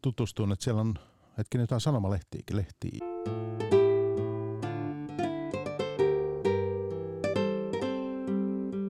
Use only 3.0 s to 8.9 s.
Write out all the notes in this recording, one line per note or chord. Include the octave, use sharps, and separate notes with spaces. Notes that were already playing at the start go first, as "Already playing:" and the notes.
Already playing: F4 A4
A2
A4
A2 E4 G4
A2
D3 D4 F4
D3
F4
E4
D3 C5
D5
A4 C5
D2 G4 A#4
G2 G4 A#4
E3
D5
G3 A4 C5
A#4
C4 A4 C5
G3
G3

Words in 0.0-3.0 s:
tutustuin, että siellä on hetkinen jotain sanomalehtiäkin lehtiä